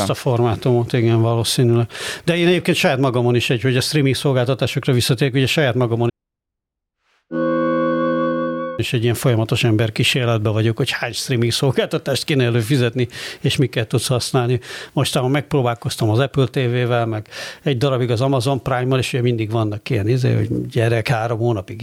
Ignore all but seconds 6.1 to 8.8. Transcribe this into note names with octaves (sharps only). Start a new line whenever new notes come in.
E2 C5 C#6 F#6